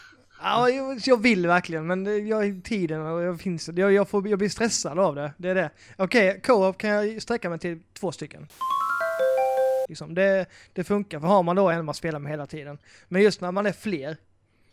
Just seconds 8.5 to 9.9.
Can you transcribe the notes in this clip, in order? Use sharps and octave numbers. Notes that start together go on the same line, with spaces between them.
C6
C#6
E6
F6
E5 G6
C5
G5
C5